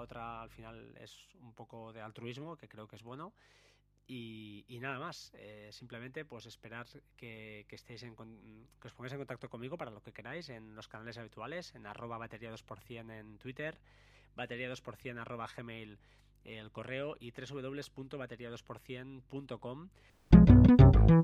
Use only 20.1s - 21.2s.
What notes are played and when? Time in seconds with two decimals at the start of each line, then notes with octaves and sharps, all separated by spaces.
20.32 B1 F3 G#3
20.47 B1 G2 B3
20.64 F#3 B3
20.79 B1 F#2 C3
20.93 G#1
21.08 E3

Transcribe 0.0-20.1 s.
otra al final es un poco de altruismo, que creo que es bueno, y, nada más, simplemente pues esperar que, estéis en, que os pongáis en contacto conmigo para lo que queráis en los canales habituales, en arroba batería 2% en Twitter, batería 2% arroba gmail el correo y www.bateria2%.com